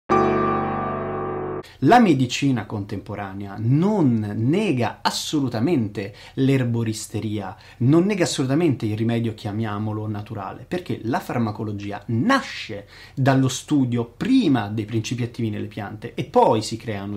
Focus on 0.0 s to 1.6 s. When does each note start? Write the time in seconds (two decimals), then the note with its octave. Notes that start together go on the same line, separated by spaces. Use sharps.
0.09 G1 A3 E4 F#4 G5 D6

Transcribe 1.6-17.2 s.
La medicina contemporanea non nega assolutamente l'erboristeria, non nega assolutamente il rimedio, chiamiamolo naturale, perché la farmacologia nasce dallo studio prima dei principi attivi nelle piante e poi si creano